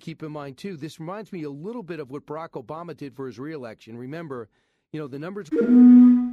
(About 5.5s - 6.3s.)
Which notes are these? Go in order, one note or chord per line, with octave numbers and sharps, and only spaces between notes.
D#4
A#4
A3
B3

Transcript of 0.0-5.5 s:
keep in mind too, this reminds me a little bit of what Barack Obama did for his reelection. Remember, you know, the numbers